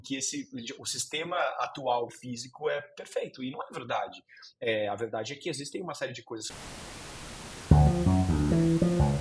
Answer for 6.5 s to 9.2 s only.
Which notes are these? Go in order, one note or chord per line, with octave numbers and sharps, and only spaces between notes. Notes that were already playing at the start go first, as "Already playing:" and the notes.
D2
F3
F#2
D2
E3
F3
C#2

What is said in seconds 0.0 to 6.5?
que esse, o sistema atual físico é perfeito, e não é verdade. É, a verdade é que existem uma série de coisas